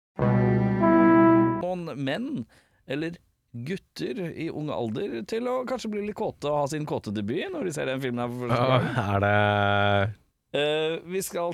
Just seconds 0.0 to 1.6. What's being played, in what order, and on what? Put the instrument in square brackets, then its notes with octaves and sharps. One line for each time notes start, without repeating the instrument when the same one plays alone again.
[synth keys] C#2 B2 [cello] G3
[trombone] E4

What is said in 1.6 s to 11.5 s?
noen menn, eller gutter i ung alder, til å kanskje bli litt kåte og ha sin kåte debut når de ser den filmen her for første gang. Er det Uh, vi skal